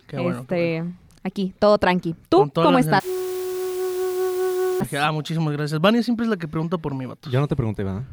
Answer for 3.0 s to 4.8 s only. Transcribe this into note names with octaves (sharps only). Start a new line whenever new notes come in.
F#4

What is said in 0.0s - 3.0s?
Qué bueno, este, aquí, todo tranqui. ¿Tú cómo estás?